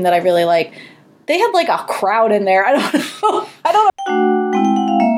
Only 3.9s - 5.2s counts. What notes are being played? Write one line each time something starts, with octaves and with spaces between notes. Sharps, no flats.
G5
A3 D4 F#4 F#5
G#3 C4 E4 G5
G5
F#5
F5
A#3 E5